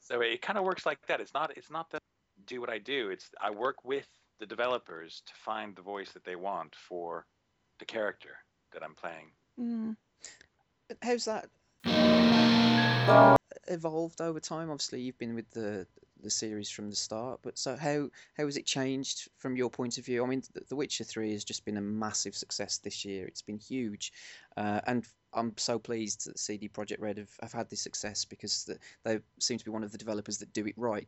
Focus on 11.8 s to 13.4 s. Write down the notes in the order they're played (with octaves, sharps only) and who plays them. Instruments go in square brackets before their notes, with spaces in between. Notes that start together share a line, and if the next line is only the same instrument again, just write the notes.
[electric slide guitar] F2 F#3 D#4 [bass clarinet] A#3
[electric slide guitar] B2 F5 A5
[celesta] G#6
[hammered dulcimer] G3 A#3 C#4 [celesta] G#4 D#5 E5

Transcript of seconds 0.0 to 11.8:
So it kind of works like that. It's not it's not that I do what I do. It's I work with the developers to find the voice that they want for the character that I'm playing. Mm. How's that